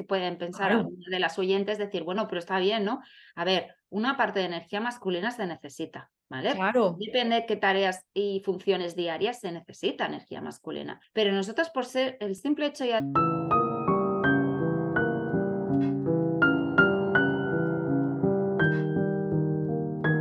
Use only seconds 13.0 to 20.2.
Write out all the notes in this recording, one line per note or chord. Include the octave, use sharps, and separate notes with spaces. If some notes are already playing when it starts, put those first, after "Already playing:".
Already playing: C#3
E3 E6
A#3 D#6
G3 C#6
C#3 G6
E3
A#3 F#6
G3
C#3
E3
C#3 F6
G3 F6
C#3 F#6
E3
C#3
G3
D#3 G6
G3
D#3
A#3
D#3 G#6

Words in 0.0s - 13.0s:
pueden pensar de las oyentes decir, bueno, pero está bien, ¿no? A ver, una parte de energía masculina se necesita, ¿vale? Claro. Depende de qué tareas y funciones diarias se necesita energía masculina. Pero nosotros, por ser el simple hecho ya